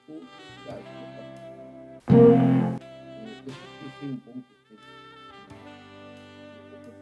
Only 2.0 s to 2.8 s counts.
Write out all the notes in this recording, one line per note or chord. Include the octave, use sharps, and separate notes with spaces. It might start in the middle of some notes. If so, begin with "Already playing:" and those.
C3 F3 A3 A#3 C4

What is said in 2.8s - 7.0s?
Eu sempre deixei um bom testemunho.